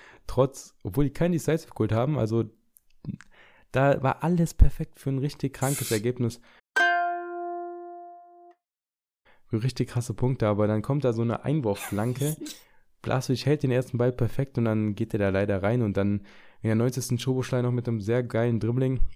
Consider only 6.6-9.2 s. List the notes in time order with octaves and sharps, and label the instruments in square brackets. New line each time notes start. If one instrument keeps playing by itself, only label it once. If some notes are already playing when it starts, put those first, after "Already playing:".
[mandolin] F4 G6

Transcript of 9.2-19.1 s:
für richtig krasse Punkte, aber dann kommt da so eine Einwurfflanke. Blaswig hält den ersten Ball perfekt und dann geht er da leider rein und dann in der 90. Schoboschlei noch mit einem sehr geilen Dribbling